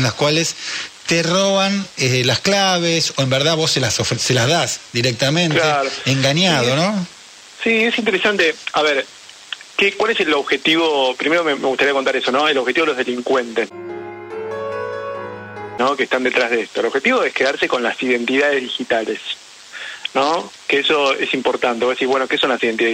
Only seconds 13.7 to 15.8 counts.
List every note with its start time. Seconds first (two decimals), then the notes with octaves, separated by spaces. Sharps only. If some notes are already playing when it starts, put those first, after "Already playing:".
Already playing: G#2 F#3 F4
13.89 G#4
14.30 G#2 F#3 A4
14.51 C#5
14.72 B4
14.93 C#5
15.14 G#2 F#3 B4
15.56 G#4